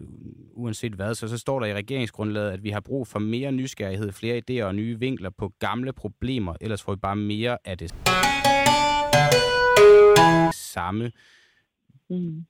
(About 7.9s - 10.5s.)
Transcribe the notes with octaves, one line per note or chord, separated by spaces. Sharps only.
F#3
C#4
C#4
D4
D3
B4
G#3
E3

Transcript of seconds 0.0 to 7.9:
Uanset hvad, så, så står der i regeringsgrundlaget, at vi har brug for mere nysgerrighed, flere idéer og nye vinkler på gamle problemer, ellers får vi bare mere af det